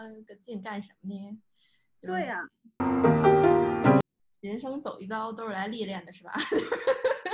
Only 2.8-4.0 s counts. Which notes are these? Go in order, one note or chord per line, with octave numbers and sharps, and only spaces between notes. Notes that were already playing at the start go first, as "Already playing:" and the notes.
Already playing: G1 F2 C4 A#4
D#2 D#3 A#3
G4
F4
C#3 G3 C4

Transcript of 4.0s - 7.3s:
人生走一遭都是来历练的，是吧？